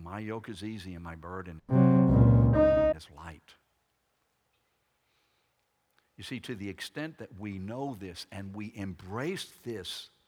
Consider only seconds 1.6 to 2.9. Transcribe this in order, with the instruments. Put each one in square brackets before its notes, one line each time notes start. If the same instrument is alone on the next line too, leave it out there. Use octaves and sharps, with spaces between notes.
[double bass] C3 F#3
C#2 A#2
D#4